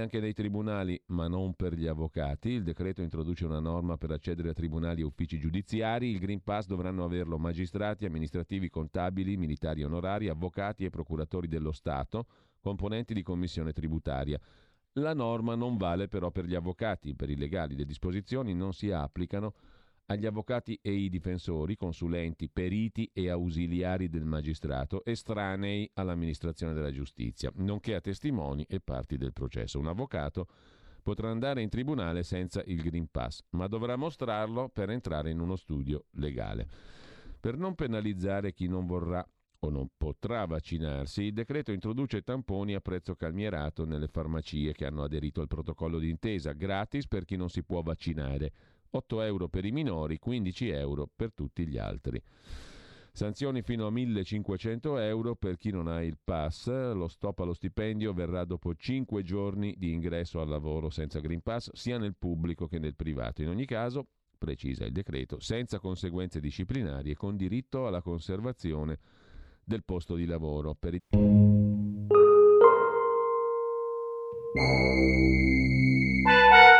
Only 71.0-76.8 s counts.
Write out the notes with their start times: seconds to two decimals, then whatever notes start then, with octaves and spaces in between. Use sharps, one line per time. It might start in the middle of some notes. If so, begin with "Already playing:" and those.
71.13 G#2
72.11 G#4 D#6
72.61 A#4 C6
74.55 C2 C7 C#7
76.25 B4 A5 F#6
76.51 A#4 F#5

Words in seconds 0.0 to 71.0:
anche nei tribunali, ma non per gli avvocati. Il decreto introduce una norma per accedere a tribunali e uffici giudiziari. Il Green Pass dovranno averlo magistrati, amministrativi, contabili, militari onorari, avvocati e procuratori dello Stato, componenti di commissione tributaria. La norma non vale però per gli avvocati. Per i legali le disposizioni non si applicano agli avvocati e i difensori, consulenti, periti e ausiliari del magistrato, estranei all'amministrazione della giustizia, nonché a testimoni e parti del processo. Un avvocato potrà andare in tribunale senza il Green Pass, ma dovrà mostrarlo per entrare in uno studio legale. Per non penalizzare chi non vorrà o non potrà vaccinarsi, il decreto introduce tamponi a prezzo calmierato nelle farmacie che hanno aderito al protocollo d'intesa, gratis per chi non si può vaccinare 8 euro per i minori, 15 euro per tutti gli altri. Sanzioni fino a 1.500 euro per chi non ha il pass. Lo stop allo stipendio verrà dopo 5 giorni di ingresso al lavoro senza Green Pass, sia nel pubblico che nel privato. In ogni caso, precisa il decreto, senza conseguenze disciplinari e con diritto alla conservazione del posto di lavoro. Per i